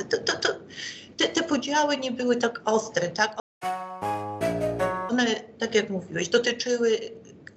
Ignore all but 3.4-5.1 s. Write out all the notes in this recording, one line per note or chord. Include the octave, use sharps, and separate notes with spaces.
F#3 F#5
G#2 G#5
A#1 E5
D#5
F#3 C#5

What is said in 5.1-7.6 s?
One, tak jak mówiłeś, dotyczyły